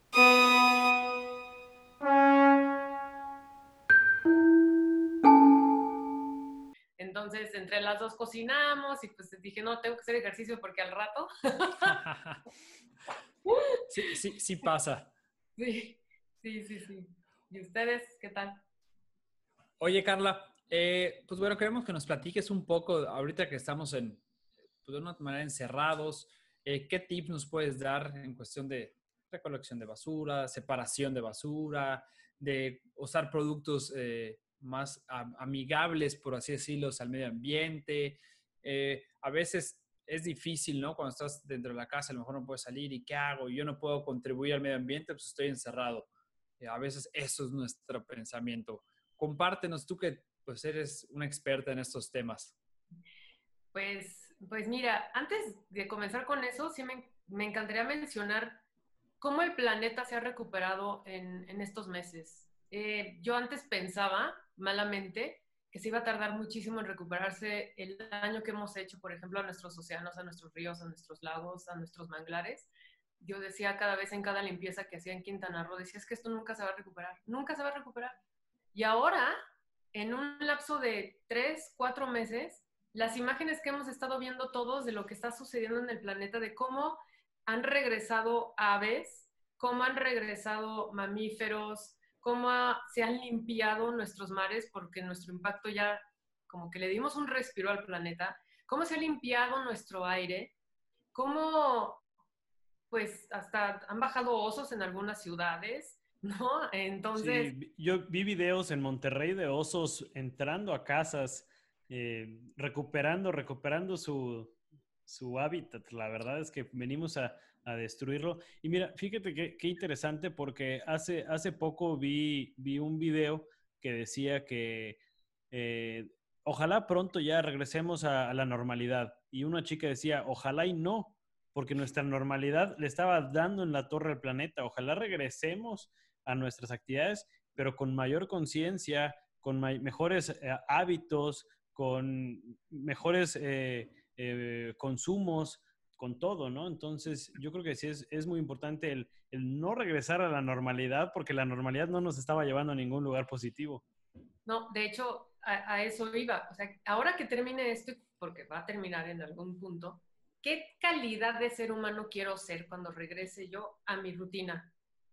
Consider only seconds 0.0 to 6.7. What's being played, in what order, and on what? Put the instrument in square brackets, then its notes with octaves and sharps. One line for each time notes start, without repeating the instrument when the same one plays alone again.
[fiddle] B3 D#6
[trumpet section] C#4
[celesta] G6
E4
[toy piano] C#4 A4 G#5 A5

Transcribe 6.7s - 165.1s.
Entonces, entre las dos cocinamos y pues dije, no, tengo que hacer ejercicio porque al rato. sí, sí, sí pasa. Sí, sí, sí, sí. ¿Y ustedes qué tal? Oye, Carla, eh, pues bueno, queremos que nos platiques un poco, ahorita que estamos en, pues de una manera encerrados, eh, ¿Qué tips nos puedes dar en cuestión de recolección de basura, separación de basura, de usar productos eh, más amigables, por así decirlo, al medio ambiente? Eh, a veces es difícil, ¿no? Cuando estás dentro de la casa, a lo mejor no puedes salir y ¿qué hago? Yo no puedo contribuir al medio ambiente, pues estoy encerrado. a veces eso es nuestro pensamiento. Compártenos tú que pues eres una experta en estos temas. Pues, pues mira, antes de comenzar con eso, sí me, encantaría mencionar cómo el planeta se ha recuperado en, en estos meses. Eh, yo antes pensaba, malamente, que se iba a tardar muchísimo en recuperarse el daño que hemos hecho, por ejemplo, a nuestros océanos, a nuestros ríos, a nuestros lagos, a nuestros manglares. Yo decía cada vez en cada limpieza que hacía en Quintana Roo, decía, es que esto nunca se va a recuperar, nunca se va a recuperar. Y ahora, en un lapso de tres, cuatro meses, las imágenes que hemos estado viendo todos de lo que está sucediendo en el planeta, de cómo han regresado aves, cómo han regresado mamíferos, cómo se han limpiado nuestros mares, porque nuestro impacto ya como que le dimos un respiro al planeta, cómo se ha limpiado nuestro aire, cómo pues hasta han bajado osos en algunas ciudades, ¿no? Entonces... Sí, yo vi videos en Monterrey de osos entrando a casas, eh, recuperando, recuperando su, su hábitat. La verdad es que venimos a, a destruirlo. Y mira, fíjate qué interesante porque hace, hace poco vi, vi un video que decía que eh, ojalá pronto ya regresemos a, la normalidad. Y una chica decía, ojalá y no, porque nuestra normalidad le estaba dando en la torre al planeta. Ojalá regresemos a nuestras actividades, pero con mayor conciencia, con mejores eh, hábitos, con mejores eh, eh, consumos, con todo, ¿no? Entonces, yo creo que sí es, muy importante el, el, no regresar a la normalidad porque la normalidad no nos estaba llevando a ningún lugar positivo. No, de hecho, a, a eso iba. O sea, ahora que termine esto, porque va a terminar en algún punto, ¿qué calidad de ser humano quiero ser cuando regrese yo a mi rutina?